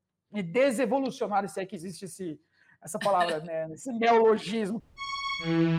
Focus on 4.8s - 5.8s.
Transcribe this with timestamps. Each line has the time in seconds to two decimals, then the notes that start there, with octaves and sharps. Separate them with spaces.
4.95 C#6
5.39 E3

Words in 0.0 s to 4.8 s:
e desevolucionário, se é que existe esse, essa palavra, né, esse neologismo